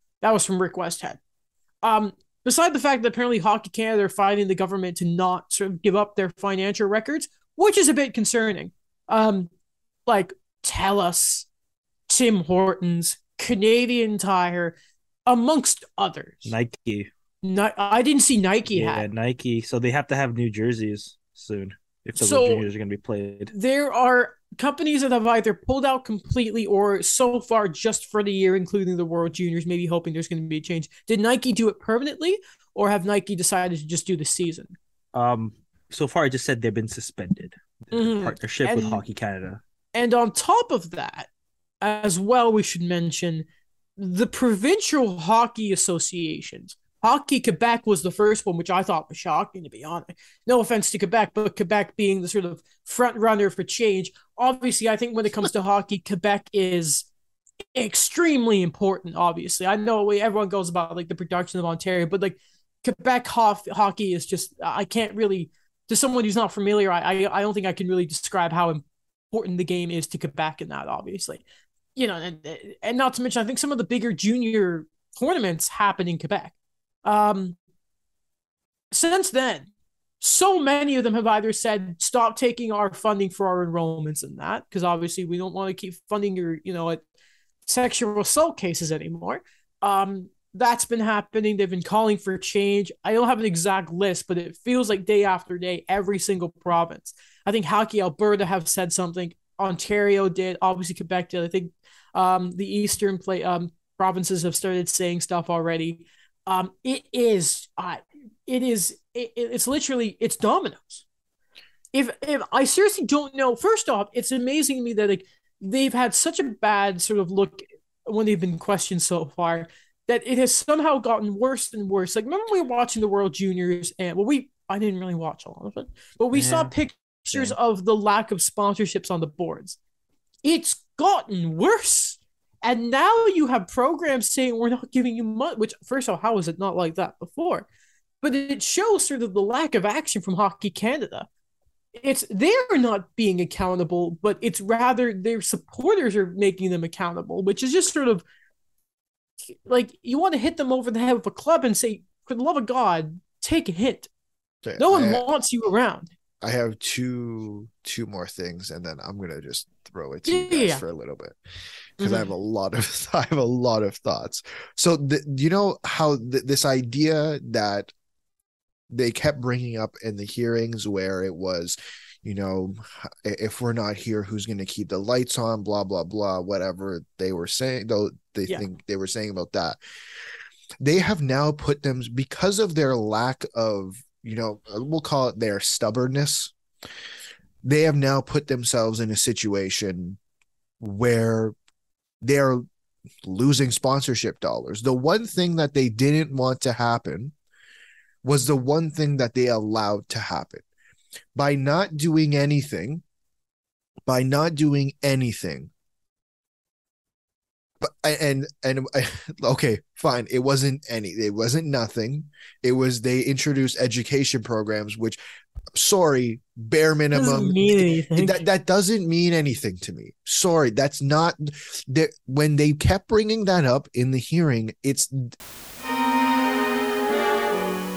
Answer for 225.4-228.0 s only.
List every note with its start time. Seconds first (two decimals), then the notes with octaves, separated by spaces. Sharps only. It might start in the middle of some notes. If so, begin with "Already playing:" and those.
225.81 B3 C4 A#4 D#5
226.42 G#4
227.08 A#3 D4 F#4 D5
227.50 F#3 B4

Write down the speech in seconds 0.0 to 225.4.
That was from Rick Westhead. Um, beside the fact that apparently Hockey Canada are fighting the government to not sort of give up their financial records, which is a bit concerning. Um, like tell us, Tim Hortons, Canadian Tire, amongst others. Nike. Ni- I didn't see Nike Yeah, hat. Nike. So they have to have new jerseys soon if the So- Juniors are going to be played. There are companies that have either pulled out completely or so far just for the year, including the World Juniors, maybe hoping there's going to be a change. Did Nike do it permanently, or have Nike decided to just do the season? Um, so far, I just said they've been suspended. Mhm. Partnership with Hockey Canada. And on top of that, as well, we should mention the provincial hockey associations. Hockey Quebec was the first one, which I thought was shocking, to be honest. No offense to Quebec, but Quebec being the sort of front runner for change. Obviously, I think when it comes to hockey, Quebec is extremely important. Obviously, I know everyone goes about like the production of Ontario, but like Quebec ho- hockey is just I can't really to someone who's not familiar. I I, I don't think I can really describe how important the game is to Quebec in that, obviously. You know, and, and not to mention, I think some of the bigger junior tournaments happen in Quebec. Um, since then, so many of them have either said stop taking our funding for our enrollments and that because obviously we don't want to keep funding your you know sexual assault cases anymore. Um that's been happening. They've been calling for change. I don't have an exact list but it feels like day after day every single province. I think hockey alberta have said something. Ontario did. Obviously quebec did. I think um the eastern play um provinces have started saying stuff already um it is uh, it is it, it's literally it's dominoes. If if I seriously don't know, first off, it's amazing to me that like they've had such a bad sort of look when they've been questioned so far that it has somehow gotten worse and worse. Like remember we were watching the World Juniors and well we I didn't really watch a lot of it, but we yeah. saw pictures yeah. of the lack of sponsorships on the boards. It's gotten worse. And now you have programs saying we're not giving you money, which first of all, how is it not like that before? but it shows sort of the lack of action from Hockey Canada. It's they're not being accountable, but it's rather their supporters are making them accountable, which is just sort of like you want to hit them over the head with a club and say, for the love of God, take a hit. Okay, no one wants you around. I have two two more things, and then I'm gonna just throw it to you guys yeah. for a little bit because mm-hmm. I have a lot of I have a lot of thoughts. So, the, you know how th- this idea that they kept bringing up in the hearings where it was you know if we're not here who's going to keep the lights on blah blah blah whatever they were saying though they yeah. think they were saying about that they have now put them because of their lack of you know we'll call it their stubbornness they have now put themselves in a situation where they're losing sponsorship dollars the one thing that they didn't want to happen was the one thing that they allowed to happen. By not doing anything, by not doing anything, but and and okay, fine. It wasn't any. It wasn't nothing. It was they introduced education programs, which, sorry, bare minimum. That that doesn't mean anything to me. Sorry, that's not. That when they kept bringing that up in the hearing, it's